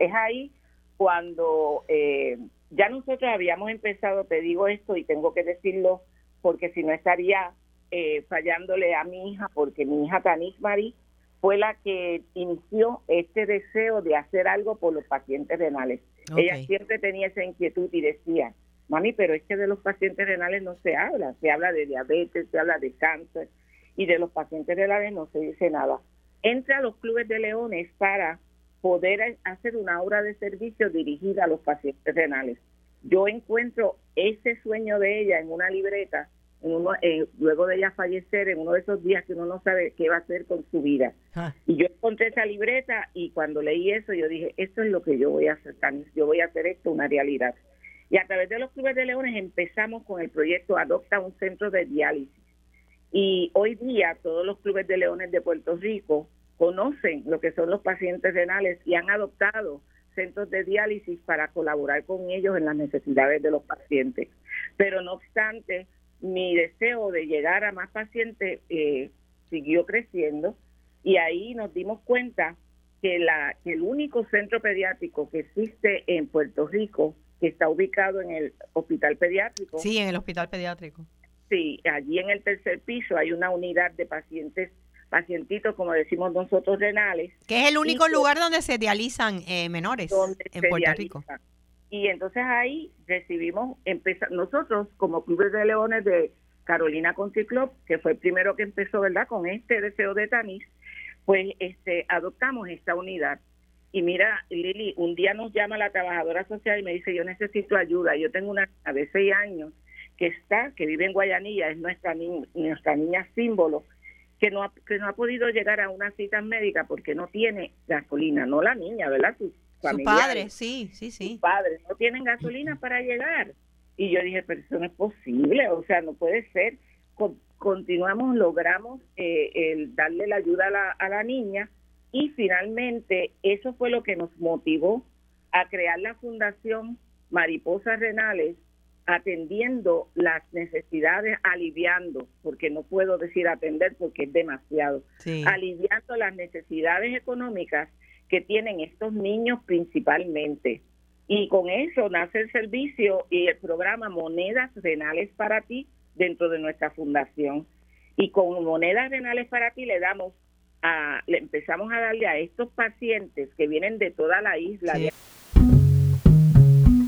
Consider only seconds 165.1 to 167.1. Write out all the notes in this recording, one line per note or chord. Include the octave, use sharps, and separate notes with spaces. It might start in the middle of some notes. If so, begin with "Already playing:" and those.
B3 D4
F#2 C#3
D#3
C#3
B3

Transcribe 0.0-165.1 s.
Es ahí cuando eh, ya nosotros habíamos empezado, te digo esto y tengo que decirlo porque si no estaría fallándole a mi hija, porque mi hija Tanis Marie fue la que inició este deseo de hacer algo por los pacientes renales. Ella siempre tenía esa inquietud y decía, mami, pero es que de los pacientes renales no se habla, se habla de diabetes, se habla de cáncer y de los pacientes renales no se dice nada. Entra a los clubes de leones para poder hacer una obra de servicio dirigida a los pacientes renales. Yo encuentro ese sueño de ella en una libreta eh, luego de ella fallecer, en uno de esos días que uno no sabe qué va a hacer con su vida. Ah. Y yo encontré esa libreta y cuando leí eso yo dije, esto es lo que yo voy a hacer, yo voy a hacer esto una realidad. Y a través de los clubes de leones empezamos con el proyecto Adopta un centro de diálisis. Y hoy día todos los clubes de leones de Puerto Rico conocen lo que son los pacientes renales y han adoptado centros de diálisis para colaborar con ellos en las necesidades de los pacientes. Pero no obstante, mi deseo de llegar a más pacientes eh, siguió creciendo y ahí nos dimos cuenta que, la, que el único centro pediátrico que existe en Puerto Rico, que está ubicado en el hospital pediátrico. Sí, en el hospital pediátrico. Sí, allí en el tercer piso hay una unidad de pacientes, pacientitos, como decimos nosotros, renales. Que es el único lugar donde se dializan eh, menores en Puerto Rico. Y entonces ahí recibimos, nosotros como Clubes de Leones de Carolina Country Club, que fue el primero que empezó, ¿verdad? Con este deseo de Tanis, pues este adoptamos esta unidad. Y mira, Lili, un día nos llama la trabajadora social y me dice, yo necesito ayuda. Yo tengo una de seis años que está, que vive en Guayanilla, es nuestra, niña, nuestra niña símbolo, que no, ha, que no ha podido llegar a una cita médica porque no tiene gasolina, no la niña, ¿verdad? Padre, sí, sí, sí. Sus padres no tienen gasolina para llegar. Y yo dije, pero eso no es posible, o sea, no puede ser. continuamos, logramos eh, el darle la ayuda a la, a la niña y finalmente eso fue lo que nos motivó a crear la Fundación Mariposas Renales atendiendo las necesidades, aliviando, porque no puedo decir atender porque es demasiado, aliviando las necesidades económicas que tienen estos niños principalmente. Y con eso nace el servicio y el programa Monedas Renales para ti dentro de nuestra fundación. Y con Monedas Renales para ti le damos a, le empezamos a darle a estos pacientes que vienen de toda la isla, de